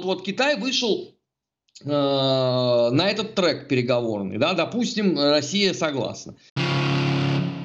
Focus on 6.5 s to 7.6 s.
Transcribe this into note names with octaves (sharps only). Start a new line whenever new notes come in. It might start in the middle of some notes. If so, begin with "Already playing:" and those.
C#3 F3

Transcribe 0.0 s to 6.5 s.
вот Китай вышел на этот трек переговорный, да, допустим, Россия согласна.